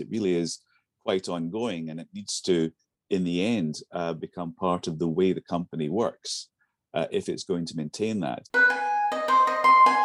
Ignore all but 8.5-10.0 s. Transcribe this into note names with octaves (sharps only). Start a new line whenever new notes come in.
B4
G#5
D#5
C5
D#5
C6
G#5